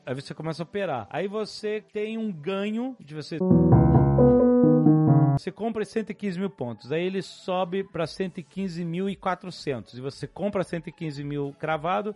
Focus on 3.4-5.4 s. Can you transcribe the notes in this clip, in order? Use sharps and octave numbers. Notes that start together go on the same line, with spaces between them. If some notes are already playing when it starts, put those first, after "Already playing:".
Already playing: F#3
E2
C#2
C#2
B3
B3
D#3
D#3
C#3